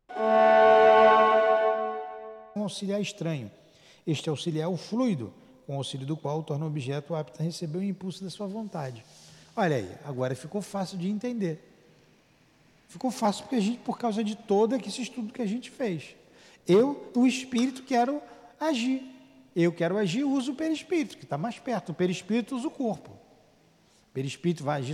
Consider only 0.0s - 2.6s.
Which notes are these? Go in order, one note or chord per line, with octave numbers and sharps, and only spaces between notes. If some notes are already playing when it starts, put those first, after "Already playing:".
A3 F#5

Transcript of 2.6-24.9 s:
um auxiliar estranho. Este auxiliar é o fluido, com o auxílio do qual torna o objeto apto a receber o impulso da sua vontade. Olha aí, agora ficou fácil de entender. Ficou fácil porque a gente, por causa de todo esse estudo que a gente fez. Eu, o espírito, quero agir. Eu quero agir, uso o perispírito, que está mais perto. O perispírito usa o corpo. O perispírito vai agir